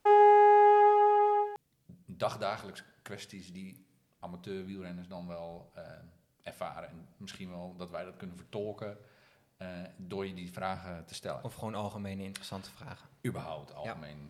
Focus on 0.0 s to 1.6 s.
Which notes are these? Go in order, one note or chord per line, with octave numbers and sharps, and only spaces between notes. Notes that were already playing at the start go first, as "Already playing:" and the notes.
G#4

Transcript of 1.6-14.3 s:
dagdagelijks kwesties die amateur wielrenners dan wel eh, ervaren. En misschien wel dat wij dat kunnen vertolken eh, door je die vragen te stellen. Of gewoon algemene interessante vragen. überhaupt, algemeen.